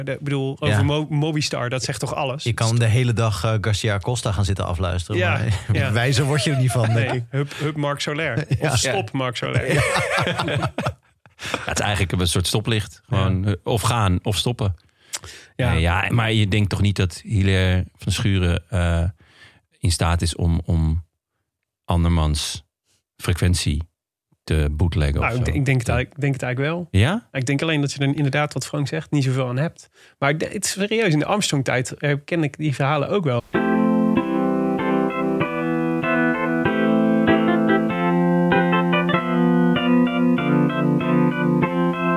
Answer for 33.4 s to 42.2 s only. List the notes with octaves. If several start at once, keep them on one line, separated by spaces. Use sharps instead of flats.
F3 A3 C4 E4 G4
E3 G3 C4 E4
E3 G3 C4 A4 C5
C5 E5
E3 B3 B4 D5
E3 B3 C5 E5
A4 C5
E3 A3 C4 G4 B4
E3 A3 C4 E4 G4
F4
E4 G4
F3 C4 F4 A4
F3 C4 G4 B4
A4 C5
B4 D5
D5
F3 B3 C5 E5
F3 B3 D5 F5
D5 F5
D3 F3 B3 D5 F5
C5 E5
D3 F3 B3 C5 E5
B4 D5
F3 C4 A4 C5
C5 E5